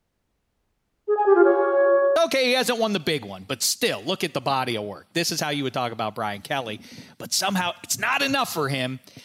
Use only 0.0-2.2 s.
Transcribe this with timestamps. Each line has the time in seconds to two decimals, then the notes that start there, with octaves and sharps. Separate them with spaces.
1.08 G#4
1.17 G#5
1.26 G4
1.35 F4
1.45 C#5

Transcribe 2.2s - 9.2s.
Okay, he hasn't won the big one, but still, look at the body of work. This is how you would talk about Brian Kelly, but somehow it's not enough for him